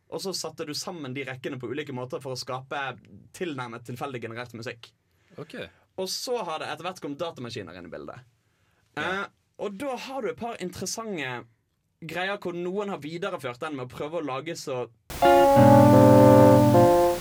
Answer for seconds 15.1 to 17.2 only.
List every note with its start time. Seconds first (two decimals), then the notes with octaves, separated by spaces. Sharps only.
15.22 C#4 F4 F5
15.56 G#2 B2 D4
15.93 C3
16.74 F3